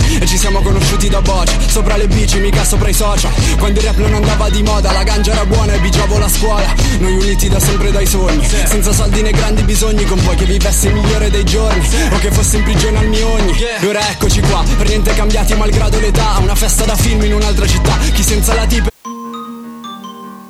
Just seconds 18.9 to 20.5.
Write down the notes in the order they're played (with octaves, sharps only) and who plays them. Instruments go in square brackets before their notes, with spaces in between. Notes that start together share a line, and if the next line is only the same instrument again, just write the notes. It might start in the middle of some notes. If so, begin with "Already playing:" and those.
[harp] A#3 [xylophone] C6
[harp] D#2
[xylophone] D#6
[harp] A#3
D#2
[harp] G3 [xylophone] D6
[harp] G3 [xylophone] C6
[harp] D#2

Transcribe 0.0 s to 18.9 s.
e ci siamo conosciuti da boccia, sopra le bici, mica sopra i social, quando il rap non andava di moda, la ganja era buona e bigiavo la scuola, noi uniti da sempre dai sogni, senza soldi né grandi bisogni, con poi che vivessi il migliore dei giorni, o che fossi in prigione al mio ogni, e ora eccoci qua, per niente cambiati malgrado l'età, una festa da film in un'altra città, chi senza la tipa